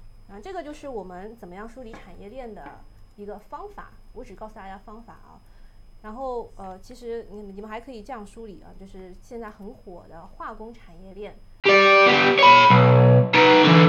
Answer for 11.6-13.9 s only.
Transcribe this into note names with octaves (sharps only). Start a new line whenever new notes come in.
G4 D5
B3 G4
C#5 B5
B1
D#4 B4
D3 E3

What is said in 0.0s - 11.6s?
啊，这个就是我们怎么样梳理产业链的一个方法。我只告诉大家方法啊。然后呃，其实你们你们还可以这样梳理啊，就是现在很火的化工产业链，